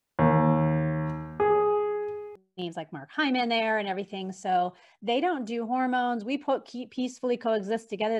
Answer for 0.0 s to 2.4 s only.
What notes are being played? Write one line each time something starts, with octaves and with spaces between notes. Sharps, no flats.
D#2
G#4